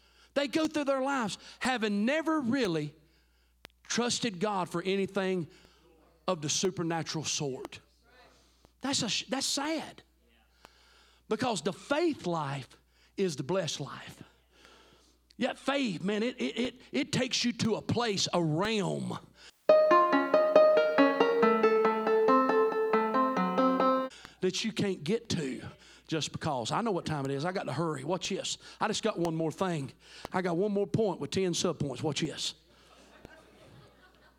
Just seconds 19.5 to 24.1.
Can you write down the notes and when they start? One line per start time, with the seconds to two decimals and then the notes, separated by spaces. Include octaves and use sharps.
19.69 D#5
19.91 F4
20.12 C#4
20.34 D#5
20.56 D#5
20.77 A#4
20.98 C#4
21.20 A#4
21.42 A3
21.63 A4
21.85 A3
22.07 A4
22.28 C4
22.49 A4
22.72 A4
22.93 A3
23.14 C4
23.37 F#3
23.58 C4
23.80 C4